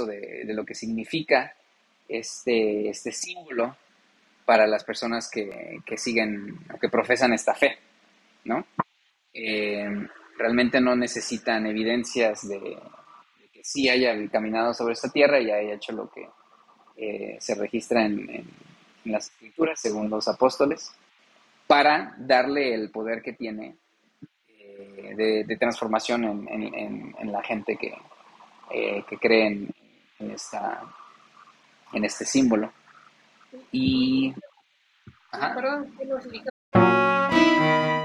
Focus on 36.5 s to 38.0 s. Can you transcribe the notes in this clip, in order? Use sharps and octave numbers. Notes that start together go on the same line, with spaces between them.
A#2 F#3 C#4
B3 D#4 E4 B5
D#3